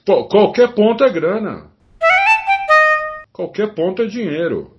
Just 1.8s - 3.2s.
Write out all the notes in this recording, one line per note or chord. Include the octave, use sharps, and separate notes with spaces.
E5
F#5
G5
A5
G5
D#5